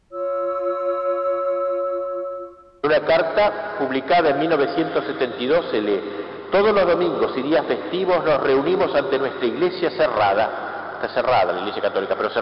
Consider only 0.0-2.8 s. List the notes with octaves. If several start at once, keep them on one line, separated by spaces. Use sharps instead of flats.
F4 C#5 E6